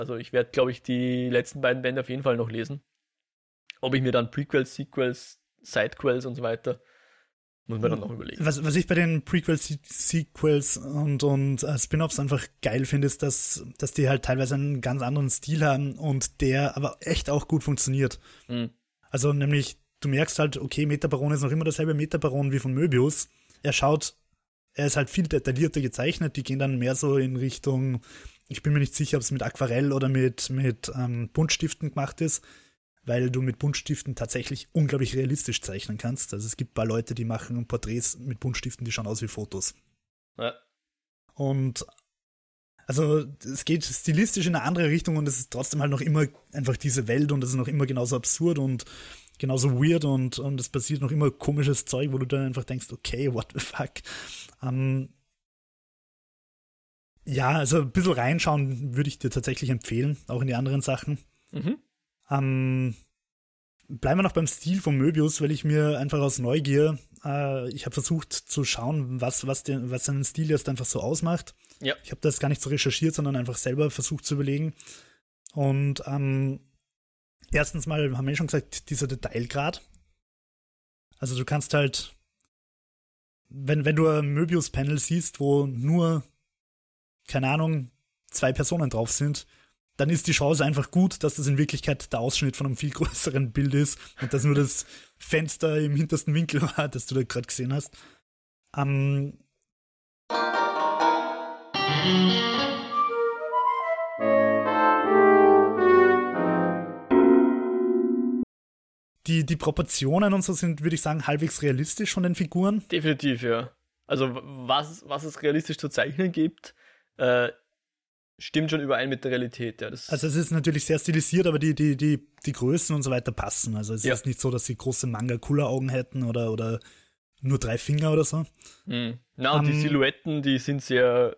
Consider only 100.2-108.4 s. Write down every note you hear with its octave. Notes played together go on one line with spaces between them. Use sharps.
A#3 D#4 F4 G4
G4 A#4 C5 D5
D#3 G#3
B3 E4 A#4 F#5 G#5
G4
D3 D#3
F#3
A#3
B3 C#4
D6
A#4
D#5
B5
C6
E5
A2 A3 C#4 C#5 D#5
D4 D#4 F4 A4 C5
G#2 A3 G4
G2 G3 B3 F#4
G#2 E3 F3 C4 D#4
A#3 B3 C#4 F4 F#4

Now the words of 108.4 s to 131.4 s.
die, die Proportionen und so sind, würde ich sagen, halbwegs realistisch von den Figuren. Definitiv, ja. Also was, was es realistisch zu zeichnen gibt, äh, stimmt schon überein mit der Realität. Ja, das also es ist natürlich sehr stilisiert, aber die, die, die, die Größen und so weiter passen. Also es ja. ist nicht so, dass sie große Manga-Cooler-Augen hätten oder, oder nur drei Finger oder so. Mhm. Na, und um, die ähm, Silhouetten, die sind sehr